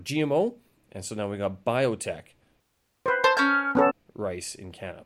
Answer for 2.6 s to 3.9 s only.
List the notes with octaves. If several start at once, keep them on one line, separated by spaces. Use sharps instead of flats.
B4 C5
C5 A5
C#4 F6 G6
B3 C#4 A4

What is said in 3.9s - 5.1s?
rice in Canada.